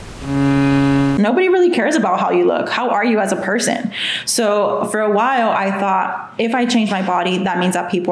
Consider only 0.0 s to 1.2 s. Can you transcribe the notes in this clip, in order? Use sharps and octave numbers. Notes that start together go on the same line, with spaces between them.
C#3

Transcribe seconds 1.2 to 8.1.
Nobody really cares about how you look. How are you as a person? So for a while, I thought if I change my body, that means that people